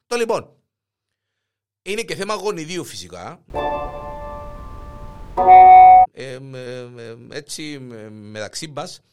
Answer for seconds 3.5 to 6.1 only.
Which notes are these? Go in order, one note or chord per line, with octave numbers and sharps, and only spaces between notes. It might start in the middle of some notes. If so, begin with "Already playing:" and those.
D5 A5 C6 D6
F#3 B3